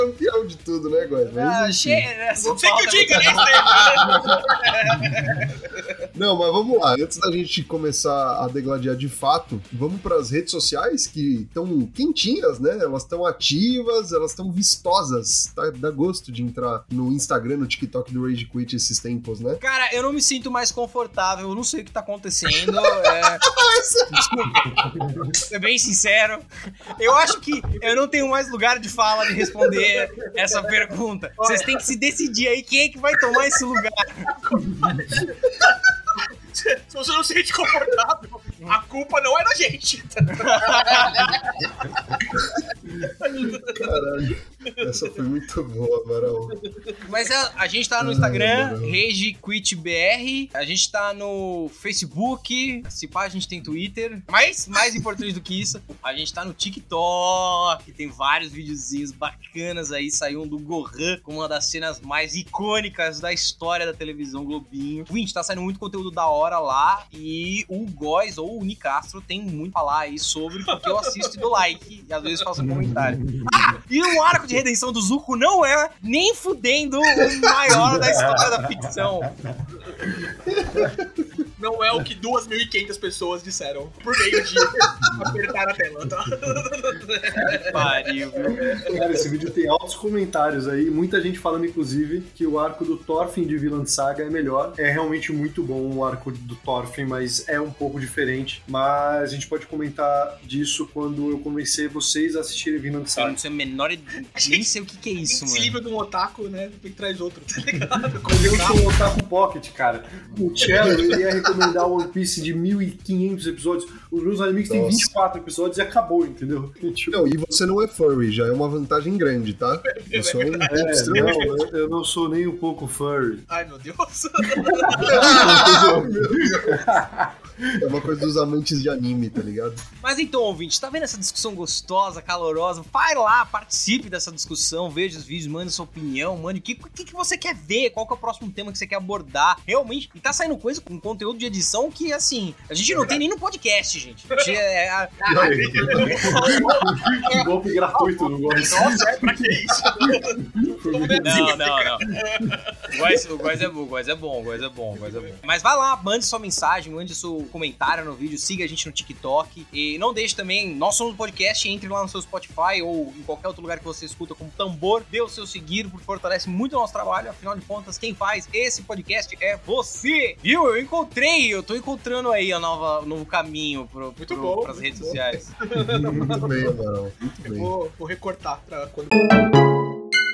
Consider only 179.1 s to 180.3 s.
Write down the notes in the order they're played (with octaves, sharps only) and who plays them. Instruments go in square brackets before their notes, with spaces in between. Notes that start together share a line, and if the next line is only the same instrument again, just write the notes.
[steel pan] G#3 A3 A5 [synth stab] D#7
[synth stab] B1 G3 E5 [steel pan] A3 G5
[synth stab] C#3 B5 [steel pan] F4 G#4
[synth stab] F#6 C7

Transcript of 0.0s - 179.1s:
campeão de tudo, né, Góis? Ah, cheira, Não sei que eu diga, né? Não, mas vamos lá. Antes da gente começar a degladiar de fato, vamos pras redes sociais que estão quentinhas, né? Elas estão ativas, elas estão vistosas. Tá? Dá gosto de entrar no Instagram, no TikTok do Rage Quit esses tempos, né? Cara, eu não me sinto mais confortável, eu não sei o que tá acontecendo. É... Desculpa. Ser bem sincero. Eu acho que eu não tenho mais lugar de fala de responder essa pergunta. Vocês têm que se decidir aí quem é que vai tomar esse lugar. Se você não se sente confortável, a culpa não é da gente. Caralho. Essa foi muito boa, Amaral. Mas a, a gente tá no Instagram. RageQuitBR. A gente tá no Facebook. Se pá, a gente tem Twitter. Mas, mais importante do que isso, a gente tá no TikTok. Tem vários videozinhos bacanas aí. Saiu um do Gohan com uma das cenas mais icônicas da história da televisão Globinho. Gente, tá saindo muito conteúdo da hora lá. E o Góis ou o Nicastro tem muito a falar aí sobre, porque eu assisto e dou like. E às vezes faço um comentário. Ah, e o arco de redenção do Zuko não é nem fudendo o maior da história da ficção. não é o que 2.500 pessoas disseram por meio de apertar a tela, tá? Pariu, viu? Cara, esse vídeo tem altos comentários aí, muita gente falando, inclusive, que o arco do Thorfinn de Vinland Saga é melhor. É realmente muito bom o arco do Thorfinn, mas é um pouco diferente. Mas a gente pode comentar disso quando eu convencer vocês a assistirem Vinland Eu Saga. não sei o menor. Nem sei o que, que é isso, Esse mano. livro de um otaku, né? Depois traz outro, tá ligado? Eu sou o Otaku Pocket, cara, o Cello ele ia recomendar One Piece de 1500 episódios. Os meus animes têm Nossa. 24 episódios e acabou, entendeu? Tipo, Não, e você não é furry, já é uma vantagem grande, tá? Eu sou um é, extremamente não, eu- eu não sou nem um pouco furry. Ai, meu Deus. É uma coisa dos amantes de anime, tá ligado? Mas então, ouvinte, tá vendo essa discussão gostosa, calorosa? Vai lá, participe dessa discussão, veja os vídeos, mande sua opinião, mande o que, que, que você quer ver, qual que é o próximo tema que você quer abordar. Realmente, e tá saindo coisa com conteúdo de edição que, assim, a gente não tem nem no podcast, gente. A gente é- é- Que golpe gratuito no golpe. Nossa, é pra que isso? Não, não, não. O Góis, é bom, o Góis é bom, o Góis é bom, é bom. Mas vai lá, mande sua mensagem, mande seu comentário no vídeo, siga a gente no TikTok. E não deixe também, nós somos um podcast, entre lá no seu Spotify ou em qualquer outro lugar que você escuta como tambor, dê o seu seguir, porque fortalece muito o nosso trabalho. Afinal de contas, quem faz esse podcast é você. Viu? Eu encontrei, eu tô encontrando aí a nova, o novo caminho pro, Muito pro, bom, pras muito redes bom. sociais. Muito bem, Amaral. Muito Eu bem. vou, vou recortar pra quando